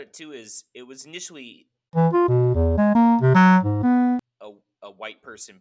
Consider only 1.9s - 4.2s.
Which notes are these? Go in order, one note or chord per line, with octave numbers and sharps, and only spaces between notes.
E3
F4
B2
E2
G#3
A#3
C3
F#3
G#2
B3